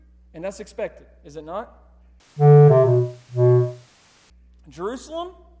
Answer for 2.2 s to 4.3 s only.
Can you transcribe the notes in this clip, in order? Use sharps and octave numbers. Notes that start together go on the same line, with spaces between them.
D3
C3
B2
B2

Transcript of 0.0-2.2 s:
and that's expected, is it not?